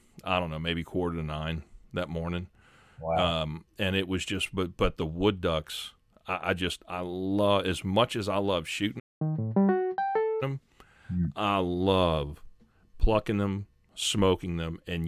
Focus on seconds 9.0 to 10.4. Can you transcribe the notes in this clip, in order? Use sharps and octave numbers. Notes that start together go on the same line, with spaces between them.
D#3
A2
G3
F#4
G5
A4